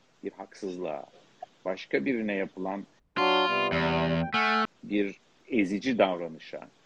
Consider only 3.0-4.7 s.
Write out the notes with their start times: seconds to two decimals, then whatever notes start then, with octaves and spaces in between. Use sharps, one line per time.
3.18 F#3 D4 F4 F#4
3.48 C3 G3 B3
3.72 E2
4.21 D2 G5
4.34 A3 F#5 G#5 F6